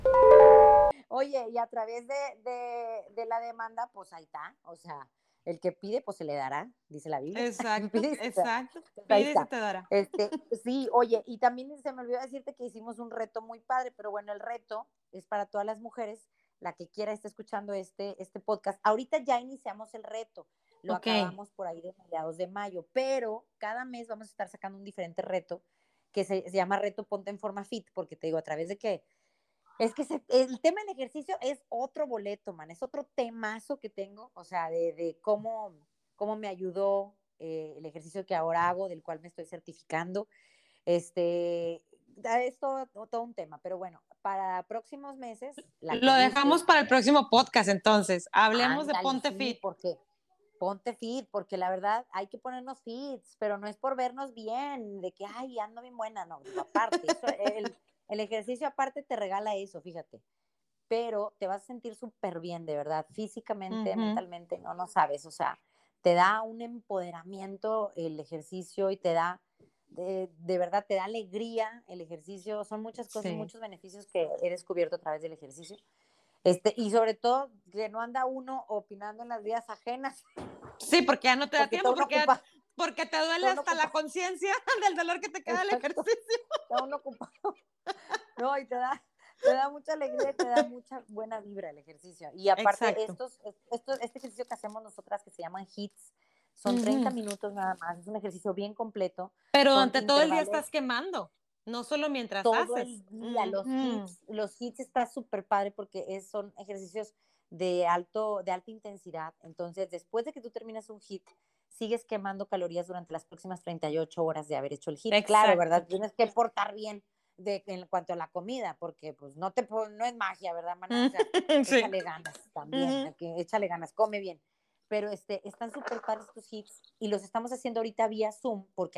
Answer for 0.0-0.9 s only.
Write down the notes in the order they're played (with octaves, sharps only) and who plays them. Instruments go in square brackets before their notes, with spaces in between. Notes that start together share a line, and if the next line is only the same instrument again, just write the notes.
[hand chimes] C5
B5
A4
D5
G#5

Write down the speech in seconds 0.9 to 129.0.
Oye, y a través de, de, la demanda, pues ahí está. O sea, el que pide, pues se le dará, dice la Biblia. Exacto, exacto. Pide y se te dará. Este, sí, oye, y también se me olvidó decirte que hicimos un reto muy padre, pero bueno, el reto es para todas las mujeres, la que quiera estar escuchando este, este podcast. Ahorita ya iniciamos el reto, lo acabamos por ahí de mediados de mayo, pero cada mes vamos a estar sacando un diferente reto que se, llama Reto Ponte en Forma Fit, porque te digo, a través de que es que el tema del ejercicio es otro boleto, man, es otro temazo que tengo, o sea, de, de cómo, cómo me ayudó eh, el ejercicio que ahora hago, del cual me estoy certificando. Este, es todo, todo un tema, pero bueno, para próximos meses. Lo dejamos para el próximo podcast, entonces. Hablemos de Ponte Fit. ¿Por qué? Ponte fit, porque la verdad hay que ponernos fits, pero no es por vernos bien, de que, ay, ando bien buena, no, aparte, el, el, ejercicio aparte te regala eso, fíjate, pero te vas a sentir súper bien, de verdad, físicamente, mentalmente, no, no sabes, o sea, te da un empoderamiento el ejercicio y te da, de, de verdad, te da alegría el ejercicio, son muchas cosas, muchos beneficios que he descubierto a través del ejercicio. Este, y sobre todo que no anda uno opinando en las vidas ajenas. Sí, porque ya no te da tiempo, porque, porque, te duele hasta la conciencia del dolor que te queda el ejercicio. Está uno ocupado. No, y te da, te da mucha alegría y te da mucha buena vibra el ejercicio. Y aparte, estos, estos, este ejercicio que hacemos nosotras que se llaman hits, son 30 minutos nada más, es un ejercicio bien completo. Pero durante todo el día estás quemando. No solo mientras todo haces. el día, los hits, los hits está súper padre porque es, son ejercicios de, alto, de alta intensidad. Entonces, después de que tú terminas un hit, sigues quemando calorías durante las próximas 38 horas de haber hecho el hit. Claro, ¿verdad? Tienes que portar bien de, en cuanto a la comida, porque pues no te no es magia, ¿verdad, Mana? O sea, échale ganas también, échale ganas, come bien. Pero este, están súper padres estos hits y los estamos haciendo ahorita vía Zoom, porque